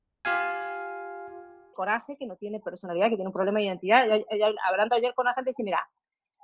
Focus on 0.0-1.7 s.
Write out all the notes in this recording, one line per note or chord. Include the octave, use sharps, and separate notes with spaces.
F4 G4 F5 G#5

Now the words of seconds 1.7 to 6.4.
coraje, que no tiene personalidad, que tiene un problema de identidad. Hablando ayer con la gente, dice, mira,